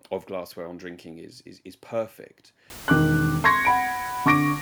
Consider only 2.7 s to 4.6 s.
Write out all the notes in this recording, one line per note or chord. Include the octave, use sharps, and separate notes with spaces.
E1 D#3 D6 F#6
C6 C#6 G#6 A#6 C#7
F#5 B5 D7
D3 C#6 D6 A#6 D7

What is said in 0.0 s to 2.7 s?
of glassware on drinking is is, is perfect.